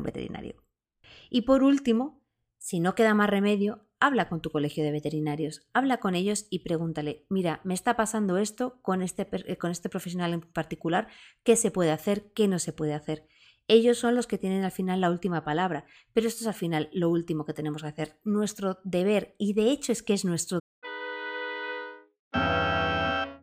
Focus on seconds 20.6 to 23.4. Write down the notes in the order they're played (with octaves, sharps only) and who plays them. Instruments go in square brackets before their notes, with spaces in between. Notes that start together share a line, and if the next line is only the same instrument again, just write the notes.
[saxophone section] D#4 G#4 B4
[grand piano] G1 E2 G2 [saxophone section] C#3 E3 C#4 [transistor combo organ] E5 G5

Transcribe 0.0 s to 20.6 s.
veterinario. Y por último, si no queda más remedio, habla con tu colegio de veterinarios, habla con ellos y pregúntale, mira, me está pasando esto con este, eh, con este profesional en particular, ¿qué se puede hacer? ¿Qué no se puede hacer? Ellos son los que tienen al final la última palabra, pero esto es al final lo último que tenemos que hacer, nuestro deber, y de hecho es que es nuestro